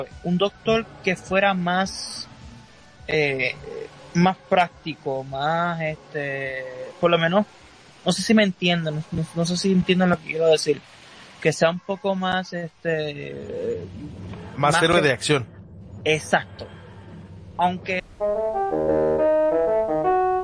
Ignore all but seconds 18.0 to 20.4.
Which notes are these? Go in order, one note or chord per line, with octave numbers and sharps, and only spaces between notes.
G#3
A3
G4
D#2
D#2
D#4
E3
A3
D#3
F#4